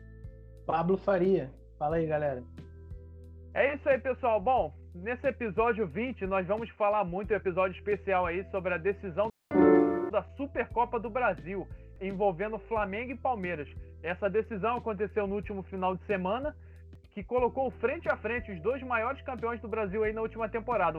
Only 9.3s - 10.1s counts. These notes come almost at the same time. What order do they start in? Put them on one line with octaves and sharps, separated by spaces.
D4 F#3 F4 A4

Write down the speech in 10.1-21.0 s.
da Supercopa do Brasil, envolvendo Flamengo e Palmeiras. Essa decisão aconteceu no último final de semana que colocou frente a frente os dois maiores campeões do Brasil aí na última temporada.